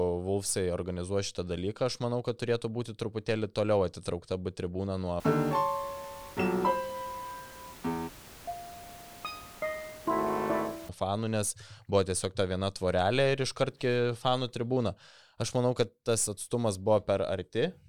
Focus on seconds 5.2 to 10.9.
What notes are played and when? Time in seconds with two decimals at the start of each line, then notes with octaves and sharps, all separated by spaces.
5.25 D#2 D3 D#3
5.51 C#5 A5 C6
6.37 D#1 B1 F#3 F4 E7
6.65 C5 B5
7.84 E2
8.47 F5
9.25 D#6
9.62 D#5 C7
10.07 G#1 A3 E4 F#4 B5 C6
10.50 E4 D5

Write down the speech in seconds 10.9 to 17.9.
fanų, nes buvo tiesiog ta viena tvorelė ir iškart fanų tribūna. Aš manau, kad tas atstumas buvo per arti